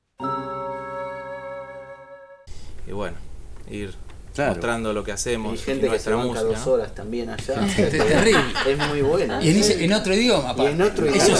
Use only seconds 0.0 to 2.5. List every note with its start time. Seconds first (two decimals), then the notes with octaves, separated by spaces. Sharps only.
0.20 C2 C#3 C#5 A#5 E6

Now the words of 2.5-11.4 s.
y bueno, ir Claro. mostrando lo que hacemos Y y gente que se nuestra banca música. dos ¿no? horas también allá. Es terrible. Es muy buena. Y en, ese- en otro idioma. Y en otro Esos idioma.